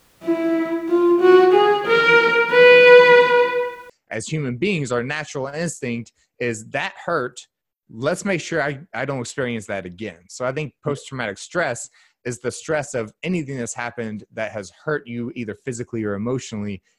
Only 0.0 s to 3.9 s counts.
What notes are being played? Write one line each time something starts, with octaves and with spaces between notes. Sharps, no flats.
E4
F4
F#4
G#4
A#4
B4